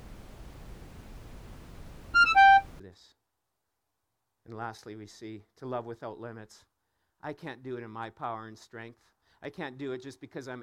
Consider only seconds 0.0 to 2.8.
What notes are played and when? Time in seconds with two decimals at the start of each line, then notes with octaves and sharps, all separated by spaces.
2.15 F6
2.25 E6
2.36 G5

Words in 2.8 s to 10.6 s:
this? And lastly, we see to love without limits. I can't do it in my power and strength. I can't do it just because I'm